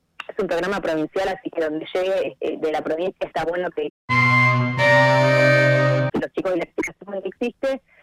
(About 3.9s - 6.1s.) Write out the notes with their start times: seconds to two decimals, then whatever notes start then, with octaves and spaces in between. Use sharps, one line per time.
4.10 B2 C6
4.78 C3 D5 A#5
5.22 D#4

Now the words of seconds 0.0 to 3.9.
Es un programa provincial, así que donde llegue eh, de la provincia está bueno que,